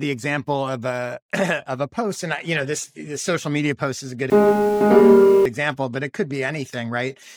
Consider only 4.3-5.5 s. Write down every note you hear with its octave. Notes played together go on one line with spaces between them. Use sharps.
G#3
G#3
G3 A#3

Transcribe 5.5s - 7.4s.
example, but it could be anything, right?